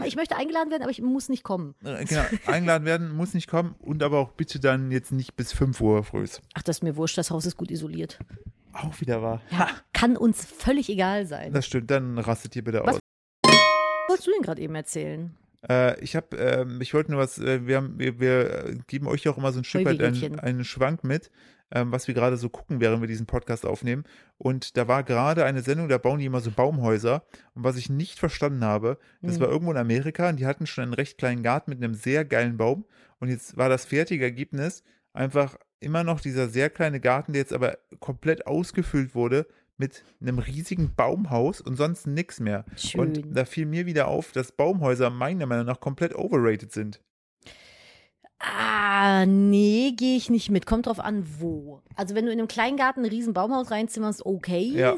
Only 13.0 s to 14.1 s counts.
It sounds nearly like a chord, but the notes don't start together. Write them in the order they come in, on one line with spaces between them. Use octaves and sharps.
C6 D#5 C#6